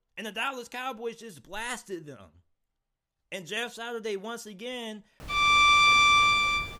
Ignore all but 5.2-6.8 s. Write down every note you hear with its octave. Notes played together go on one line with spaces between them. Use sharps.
D6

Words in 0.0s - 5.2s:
And the Dallas Cowboys just blasted them. And Jeff Saturday, once again,